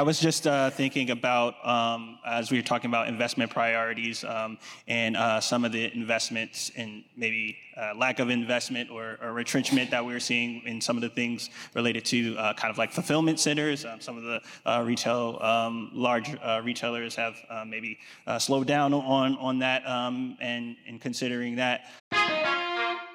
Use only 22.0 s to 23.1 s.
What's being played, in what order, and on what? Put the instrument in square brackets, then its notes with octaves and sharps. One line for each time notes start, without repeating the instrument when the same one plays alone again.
[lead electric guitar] F4 [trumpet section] G#4
[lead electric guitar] D#4
[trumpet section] C#4 [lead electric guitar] F4
[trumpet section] A#3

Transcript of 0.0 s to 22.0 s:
I was just uh, thinking about um, as we were talking about investment priorities um, and uh, some of the investments and maybe uh, lack of investment or, or retrenchment that we're seeing in some of the things related to uh, kind of like fulfillment centers. Um, some of the uh, retail um, large uh, retailers have maybe slowed down on on that um, and and considering that.